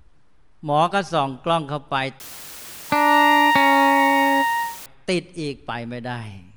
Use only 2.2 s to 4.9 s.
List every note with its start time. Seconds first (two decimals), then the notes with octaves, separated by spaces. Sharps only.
2.92 D4 A#5
3.56 C#4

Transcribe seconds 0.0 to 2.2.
หมอก็ส่องกล้องเข้าไป